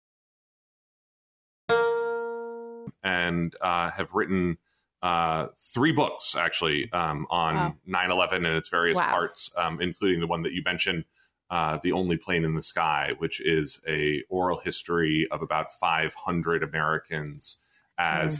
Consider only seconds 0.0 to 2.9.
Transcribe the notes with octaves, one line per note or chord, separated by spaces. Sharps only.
A#3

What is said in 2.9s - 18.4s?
mm. and uh, have written uh, three books actually um, on 9 11 and its various wow. parts, um, including the one that you mentioned. Uh, the only plane in the sky, which is a oral history of about 500 Americans as